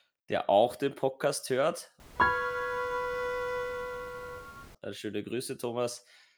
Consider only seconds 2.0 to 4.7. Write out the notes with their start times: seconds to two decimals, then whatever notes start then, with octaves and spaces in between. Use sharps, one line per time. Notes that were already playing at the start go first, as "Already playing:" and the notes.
2.20 B4 B5 C#6 F6 G#6